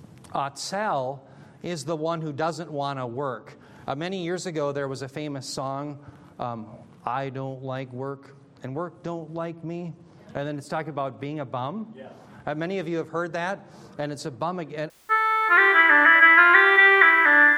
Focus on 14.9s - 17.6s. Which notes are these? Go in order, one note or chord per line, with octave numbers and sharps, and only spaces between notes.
A4
F4
G4
E4
D4
E4
E4
F4
G4
G4
E4
D4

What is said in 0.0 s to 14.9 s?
atzel, is the one who doesn't want to work. Uh, many years ago, there was a famous song, um, I don't like work, and work don't like me. And then it's talking about being a bum. Yeah. Uh, many of you have heard that, and it's a bum. Again.